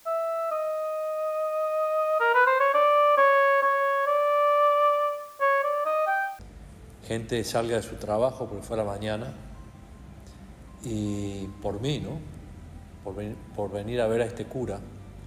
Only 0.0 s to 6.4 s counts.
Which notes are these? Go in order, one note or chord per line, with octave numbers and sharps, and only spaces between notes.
E5
D#5
A#4
B4
C5
C#5
D5
C#5
C#5
D5
C#5
D5
D#5
G5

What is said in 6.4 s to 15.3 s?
gente salga de su trabajo porque fuera mañana y por mí, ¿no? Por, venir a ver a este cura.